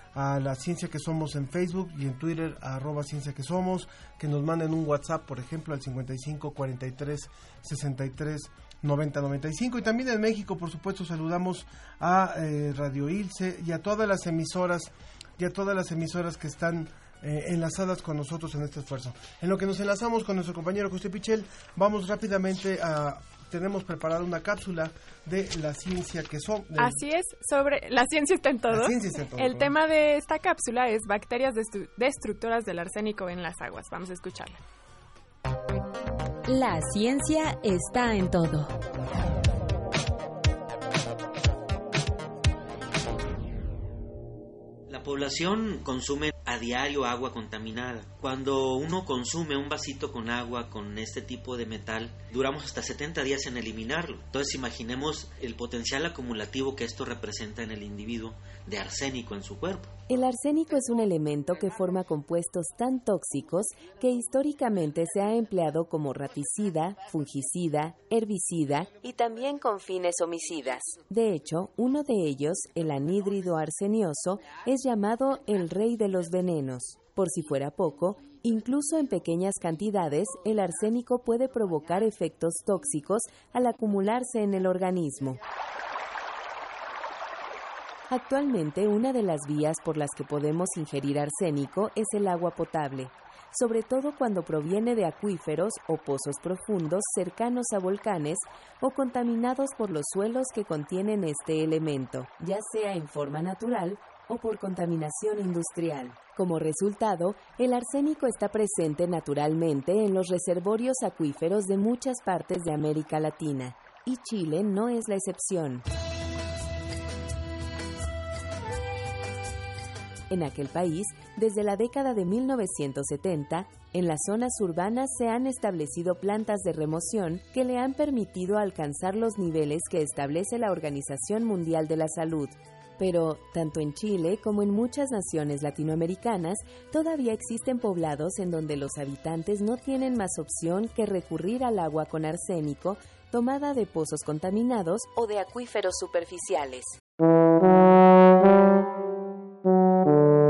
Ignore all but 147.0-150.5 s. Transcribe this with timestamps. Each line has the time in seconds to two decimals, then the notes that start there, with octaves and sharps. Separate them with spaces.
147.20 E3
147.61 F#3
148.43 G3
149.65 F#3
150.06 D3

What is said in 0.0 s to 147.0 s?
a la ciencia que somos en Facebook y en Twitter a arroba ciencia que somos, que nos manden un WhatsApp, por ejemplo, al 55 43 63 90 95 y también en México, por supuesto, saludamos a eh, Radio Ilse y a todas las emisoras y a todas las emisoras que están eh, enlazadas con nosotros en este esfuerzo. En lo que nos enlazamos con nuestro compañero José Pichel, vamos rápidamente a tenemos preparada una cápsula de la ciencia que son. Así es, sobre la ciencia está en todo. La ciencia está en todo. El tema de esta cápsula es bacterias destructoras del arsénico en las aguas. Vamos a escucharla. La ciencia está en todo. La población consume a diario agua contaminada. Cuando uno consume un vasito con agua con este tipo de metal, duramos hasta 70 días en eliminarlo. Entonces imaginemos el potencial acumulativo que esto representa en el individuo de arsénico en su cuerpo. El arsénico es un elemento que forma compuestos tan tóxicos que históricamente se ha empleado como raticida, fungicida, herbicida y también con fines homicidas. De hecho, uno de ellos, el anhídrido arsenioso, es llamado el rey de los venenos. Por si fuera poco, incluso en pequeñas cantidades, el arsénico puede provocar efectos tóxicos al acumularse en el organismo. Actualmente, una de las vías por las que podemos ingerir arsénico es el agua potable, sobre todo cuando proviene de acuíferos o pozos profundos cercanos a volcanes o contaminados por los suelos que contienen este elemento, ya sea en forma natural o por contaminación industrial. Como resultado, el arsénico está presente naturalmente en los reservorios acuíferos de muchas partes de América Latina, y Chile no es la excepción. En aquel país, desde la década de 1970, en las zonas urbanas se han establecido plantas de remoción que le han permitido alcanzar los niveles que establece la Organización Mundial de la Salud, pero tanto en Chile como en muchas naciones latinoamericanas todavía existen poblados en donde los habitantes no tienen más opción que recurrir al agua con arsénico tomada de pozos contaminados o de acuíferos superficiales.